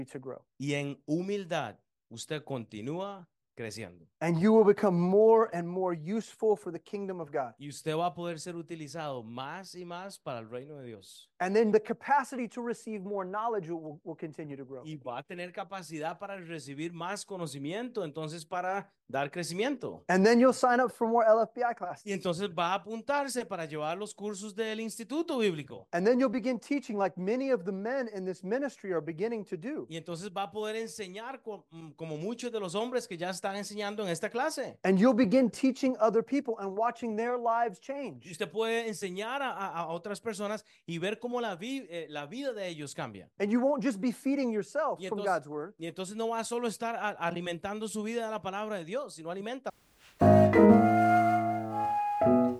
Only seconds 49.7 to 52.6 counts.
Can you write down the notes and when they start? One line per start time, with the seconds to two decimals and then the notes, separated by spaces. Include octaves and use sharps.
50.21 G#1 D#5
50.53 G#3 E4 A#4 B6
50.69 A2 F5
51.71 G#5
52.21 B2 E5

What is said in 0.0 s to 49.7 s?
to grow. Y en humildad, usted continúa creciendo. And you will become more and more useful for the kingdom of God. Y usted va a poder ser utilizado más y más para el reino de Dios. And then the capacity to receive more knowledge will, will continue to grow. Y va a tener capacidad para recibir más conocimiento, entonces para dar crecimiento. And then you'll sign up for more LFBI classes. Y entonces va a apuntarse para llevar los cursos del Instituto Bíblico. And then you'll begin teaching like many of the men in this ministry are beginning to do. Y entonces va a poder enseñar co- como muchos de los hombres que ya están enseñando en esta clase. And you'll begin teaching other people and watching their lives Y change. usted puede enseñar a, a- a otras personas y ver cómo la, vi- eh, la vida de ellos cambia. And you won't just be feeding yourself Y from God's word. Y entonces no va a solo estar a- alimentando su vida de la palabra de Dios, sino alimenta